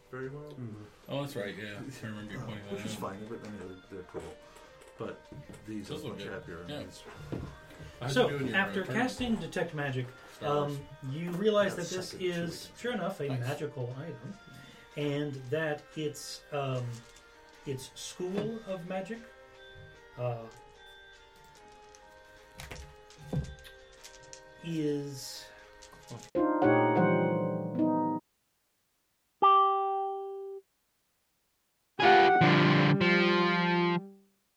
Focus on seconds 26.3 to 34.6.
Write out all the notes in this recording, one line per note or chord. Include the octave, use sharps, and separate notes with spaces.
D4 D#4 F4 C5
A#2 A3 D#4 G4 C#5 F#5
D3 E3 F3 G3 C5 F#5
B3 D#4
G4
F4 G4 G#4 F#5
D3 F3 G3
F3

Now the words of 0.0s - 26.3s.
very well. Mhm. Oh, that's right. Yeah, I remember you Uh, pointing that which is out. fine. They're, they're, they're cool. But these I Those was look much good. happier. Yeah. These- How's it So doing your, after uh, turn? casting detect magic, Star Wars. um, you realize Yeah, that this second is weeks. sure enough a Nice. magical item, and that it's um, it's school of magic. Uh, is What's